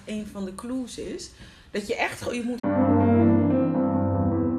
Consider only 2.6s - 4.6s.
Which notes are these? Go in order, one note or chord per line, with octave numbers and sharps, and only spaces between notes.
G2 D4
C4
G2
A#3
G2 A#3
E4
E3 D4
E3 D4
C4
E3
G2 C4
G2
E2
E2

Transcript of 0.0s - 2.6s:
een van de clues is. Dat je echt, je moet